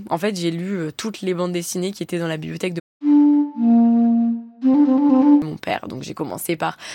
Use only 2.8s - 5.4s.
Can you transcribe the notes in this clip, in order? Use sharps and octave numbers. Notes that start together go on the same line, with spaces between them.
D4
A#3
C4
D4
C4
D4
C4
D4